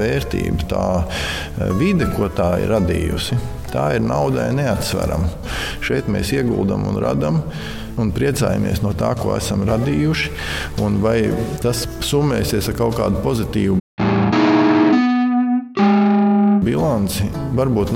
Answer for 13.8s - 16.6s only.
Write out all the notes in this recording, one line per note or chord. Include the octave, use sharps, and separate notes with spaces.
E2 A2 G3
A#3 D#4 E4 G#4
B3
G#3 G4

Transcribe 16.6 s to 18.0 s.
bilanci? Varbūt